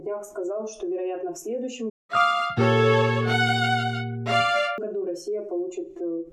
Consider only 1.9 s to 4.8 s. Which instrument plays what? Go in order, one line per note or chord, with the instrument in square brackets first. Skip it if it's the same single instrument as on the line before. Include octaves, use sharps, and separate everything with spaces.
[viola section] F5 [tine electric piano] D6 D#6 F6
[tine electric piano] A#2 A#3 G4 [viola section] A4 C#5
[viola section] F#5
D5 F5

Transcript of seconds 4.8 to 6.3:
году Россия получит э,